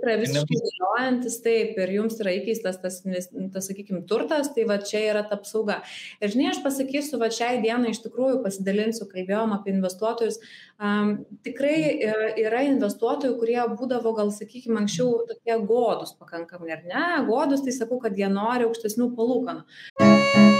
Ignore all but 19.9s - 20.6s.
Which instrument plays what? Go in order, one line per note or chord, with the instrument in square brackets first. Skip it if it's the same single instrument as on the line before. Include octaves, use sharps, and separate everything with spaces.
[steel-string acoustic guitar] C#3 G#3 C#4 E4 [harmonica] C#5
[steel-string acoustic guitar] C#3 G#3 C#4 E4